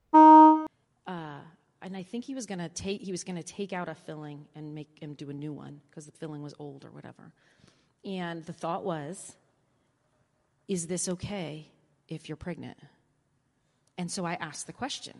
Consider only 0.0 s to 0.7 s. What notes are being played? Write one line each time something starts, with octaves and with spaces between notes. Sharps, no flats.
D#4